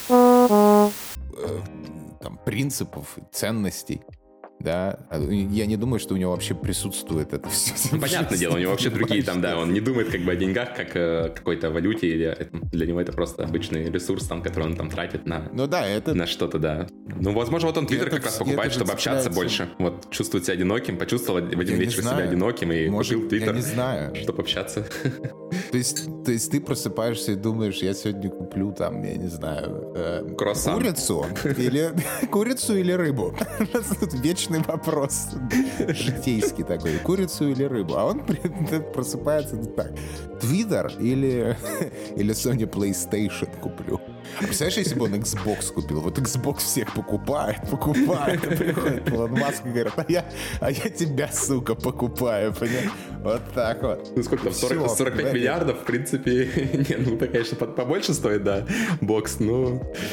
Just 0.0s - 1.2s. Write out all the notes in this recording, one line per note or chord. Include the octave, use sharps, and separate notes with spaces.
B3
G#3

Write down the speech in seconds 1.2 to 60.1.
э, там, принципов, ценностей да, а, я не думаю, что у него вообще присутствует это все. Ну, понятное дело, у него вообще другие там, да, он не думает как бы о деньгах, как о какой-то валюте, или для него это просто обычный ресурс, там, который он там тратит на, ну, да, это... на что-то, да. Ну, возможно, вот он Твиттер как раз покупает, чтобы общаться больше, вот, чувствовать себя одиноким, почувствовал в один я вечер себя одиноким и Может, купил Твиттер, не знаю. чтобы общаться. То есть, то есть ты просыпаешься и думаешь, я сегодня куплю там, я не знаю, э, курицу или курицу или рыбу. Вечный вопрос житейский такой, курицу или рыбу. А он просыпается так, Твиттер или или Sony PlayStation куплю. Представляешь, если бы он Xbox купил? Вот Xbox всех покупает, покупает. Приходит Илон Маск и говорит, а я, а я тебя, сука, покупаю, понимаешь? Вот так вот. Ну сколько там, 40, 45 да, миллиардов, в принципе, не, ну, это, конечно, побольше стоит, да, бокс, но,